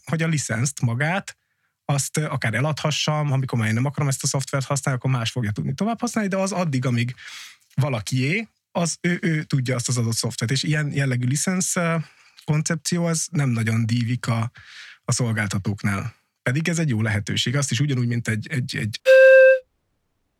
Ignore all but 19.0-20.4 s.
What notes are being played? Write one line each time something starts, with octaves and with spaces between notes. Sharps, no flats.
C5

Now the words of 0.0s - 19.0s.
hogy a licenszt magát azt akár eladhassam, amikor már én nem akarom ezt a szoftvert használni, akkor más fogja tudni tovább használni, de az addig, amíg valakié, az ő, ő tudja azt az adott szoftvert. És ilyen jellegű licensz koncepció az nem nagyon dívik a, a szolgáltatóknál. Pedig ez egy jó lehetőség. Azt is ugyanúgy, mint egy, egy, egy